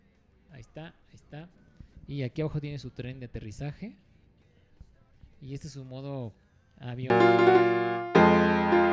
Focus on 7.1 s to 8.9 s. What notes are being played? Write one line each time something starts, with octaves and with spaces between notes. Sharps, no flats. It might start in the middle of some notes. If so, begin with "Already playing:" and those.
Already playing: A#2 F#3
F4
F4
F#4
F4
F2 F3 G#3
F4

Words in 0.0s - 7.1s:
Ahí está, ahí está. Y aquí abajo tiene su tren de aterrizaje. Y este es su modo avión.